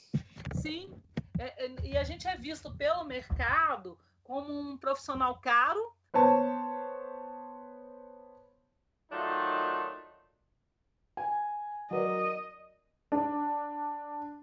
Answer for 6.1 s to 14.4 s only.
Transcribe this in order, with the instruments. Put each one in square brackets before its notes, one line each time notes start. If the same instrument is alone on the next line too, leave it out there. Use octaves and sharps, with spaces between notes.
[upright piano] B3 C5 C#5 A5
[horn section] D#3 F#3 A3 D4 D#4 F4
[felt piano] G#5
[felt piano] F#3 A#4 D5 [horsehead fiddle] D#5
[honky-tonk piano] D4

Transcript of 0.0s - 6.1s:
Sim, é, é, e a gente é visto pelo mercado como um profissional caro,